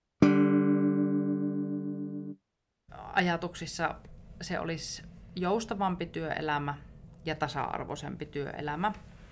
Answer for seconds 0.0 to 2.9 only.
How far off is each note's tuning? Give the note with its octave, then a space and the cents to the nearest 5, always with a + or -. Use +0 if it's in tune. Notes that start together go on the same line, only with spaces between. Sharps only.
D3 +15 G3 +0 D4 -25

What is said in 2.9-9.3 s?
ajatuksissa se olisi joustavampi työelämä ja tasa-arvoisempi työelämä.